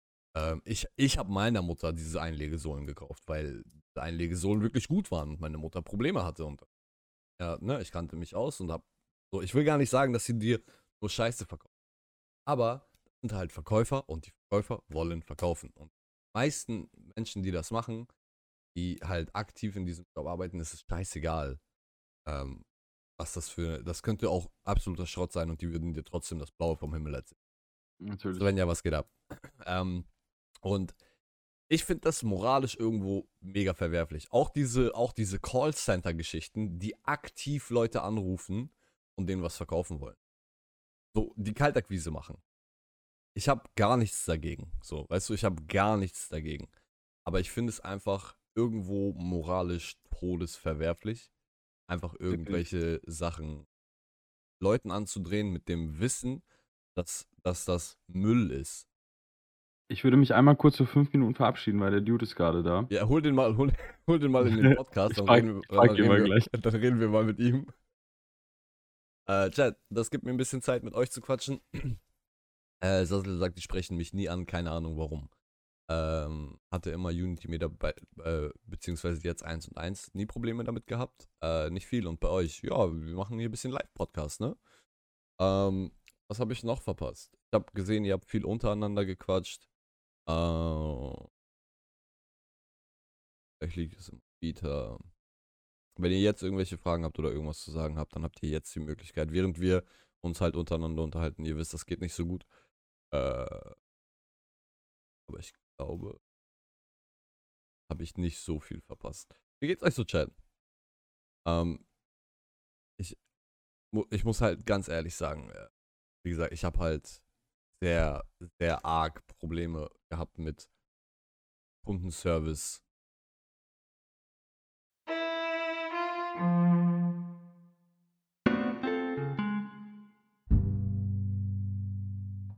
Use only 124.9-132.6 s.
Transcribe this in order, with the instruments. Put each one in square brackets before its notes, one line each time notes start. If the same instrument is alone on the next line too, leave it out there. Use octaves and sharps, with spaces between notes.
[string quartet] E4
F4
F3
[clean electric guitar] A3 B3 C4 D4 F4 F#4
C4 F4 A4
C#3
G#3
[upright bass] G2 B2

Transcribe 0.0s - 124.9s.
Ähm, ich ich habe meiner Mutter diese Einlegesohlen gekauft, weil die Einlegesohlen wirklich gut waren und meine Mutter Probleme hatte. Und ja, ne, ich kannte mich aus und hab. So, ich will gar nicht sagen, dass sie dir nur Scheiße verkaufen. Aber das sind halt Verkäufer und die Verkäufer wollen verkaufen. Und die meisten Menschen, die das machen, die halt aktiv in diesem Job arbeiten, ist es scheißegal. Ähm, was das für. Das könnte auch absoluter Schrott sein und die würden dir trotzdem das Blaue vom Himmel erzählen. Natürlich. Svenja, was geht ab? Ähm, und ich finde das moralisch irgendwo mega verwerflich. Auch diese, auch diese Callcenter-Geschichten, die aktiv Leute anrufen und denen was verkaufen wollen. So, die Kaltakquise machen. Ich habe gar nichts dagegen. So, weißt du, ich habe gar nichts dagegen. Aber ich finde es einfach irgendwo moralisch todesverwerflich, einfach irgendwelche Sachen Leuten anzudrehen mit dem Wissen, dass, dass das Müll ist. Ich würde mich einmal kurz für fünf Minuten verabschieden, weil der Dude ist gerade da. Ja, hol den mal, hol, hol den mal in den Podcast. Dann, reden wir, reden dann reden wir mal mit ihm. Äh, Chat, das gibt mir ein bisschen Zeit, mit euch zu quatschen. Äh, Sassel sagt, die sprechen mich nie an, keine Ahnung warum. Ähm, hatte immer Unity mir dabei, äh, beziehungsweise jetzt 1 und 1, nie Probleme damit gehabt. Äh, nicht viel. Und bei euch, ja, wir machen hier ein bisschen Live-Podcast, ne? Ähm, was habe ich noch verpasst? Ich habe gesehen, ihr habt viel untereinander gequatscht. Äh, vielleicht liegt es im Bieter. Wenn ihr jetzt irgendwelche Fragen habt oder irgendwas zu sagen habt, dann habt ihr jetzt die Möglichkeit, während wir uns halt untereinander unterhalten. Ihr wisst, das geht nicht so gut. Äh, aber ich glaube, habe ich nicht so viel verpasst. Wie geht's euch so, Chat? Ähm, ich, ich muss halt ganz ehrlich sagen, äh, wie gesagt, ich habe halt sehr, sehr arg Probleme gehabt mit Kundenservice